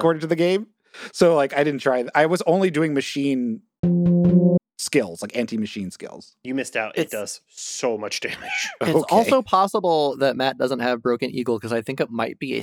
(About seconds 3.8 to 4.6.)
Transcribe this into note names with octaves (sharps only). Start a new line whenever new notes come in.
F3
F3
F3
F#3